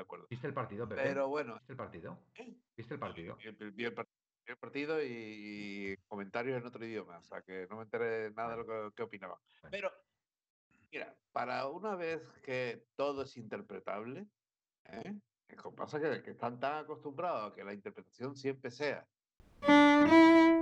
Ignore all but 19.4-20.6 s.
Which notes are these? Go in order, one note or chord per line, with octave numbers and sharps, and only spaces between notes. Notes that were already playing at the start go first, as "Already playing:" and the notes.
D4
E4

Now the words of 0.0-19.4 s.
de acuerdo. ¿Viste el partido, Pepe? Pero bueno, ¿Viste el partido? ¿Eh? ¿Viste el partido? vi el, vi el vi el partido y, y comentarios en otro idioma, o sea que no me enteré nada de lo que, que opinaban. Pero, mira, para una vez que todo es interpretable, ¿eh? que co- pasa que, que están tan acostumbrados a que la interpretación siempre sea